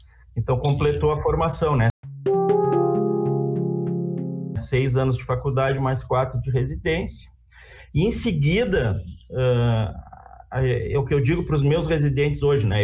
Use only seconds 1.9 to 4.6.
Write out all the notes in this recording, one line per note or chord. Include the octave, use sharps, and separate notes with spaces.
C#3
G4
F3
G#4
C#3
F4
G#3
C#3
F3
F3
C4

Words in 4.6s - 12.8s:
Seis anos de faculdade mais quatro de residência. E em seguida, uh, é o que eu digo para os meus residentes hoje, né?